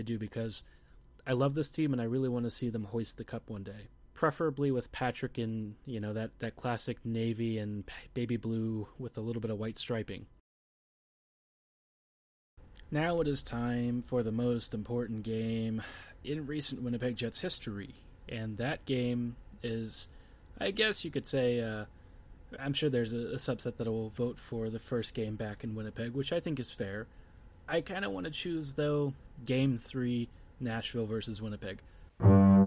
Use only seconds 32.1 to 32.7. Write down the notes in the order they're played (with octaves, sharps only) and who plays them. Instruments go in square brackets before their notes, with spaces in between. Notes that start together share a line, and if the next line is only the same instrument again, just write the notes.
[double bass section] G2